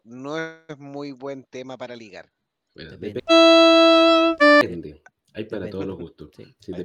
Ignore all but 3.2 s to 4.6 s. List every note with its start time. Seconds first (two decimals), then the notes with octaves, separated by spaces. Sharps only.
3.29 E4 E5
4.41 D4 D5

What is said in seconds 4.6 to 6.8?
depende. Hay para Depende. todos los gustos. Sí. Sí, Hay